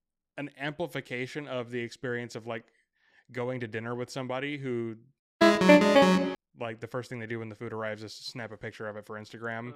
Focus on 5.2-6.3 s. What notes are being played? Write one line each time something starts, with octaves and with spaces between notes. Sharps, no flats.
G#3 E4
F#3
D4
G#3
C#4
F#3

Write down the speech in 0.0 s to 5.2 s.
an amplification of the experience of like going to dinner with somebody who